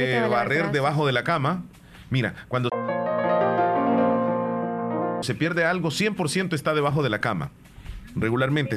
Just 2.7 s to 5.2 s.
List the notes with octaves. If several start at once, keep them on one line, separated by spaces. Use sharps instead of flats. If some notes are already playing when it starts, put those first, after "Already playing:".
A#2 C5
F3 C#5
A#2 D#5
C#5
F3
D#5
A#2 G4
F3 F4
A#2 C#4
A#3
F3
C4
A#2
F3
A#2
F3
A#2
D#4
F3
F4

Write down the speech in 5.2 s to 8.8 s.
se pierde algo, 100% está debajo de la cama. Regularmente